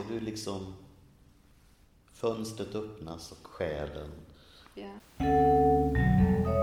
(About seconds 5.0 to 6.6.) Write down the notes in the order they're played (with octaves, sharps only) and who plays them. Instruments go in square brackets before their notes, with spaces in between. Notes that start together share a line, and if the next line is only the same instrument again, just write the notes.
[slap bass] D2 C4 C#4 [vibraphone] A4 F#5
[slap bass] B1 B2 D3 [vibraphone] F#3
[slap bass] E1 [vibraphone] G3 A4
[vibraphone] C#5 E5 D#6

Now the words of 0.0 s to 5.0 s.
Ja. är det liksom fönstret öppnas och själen Ja.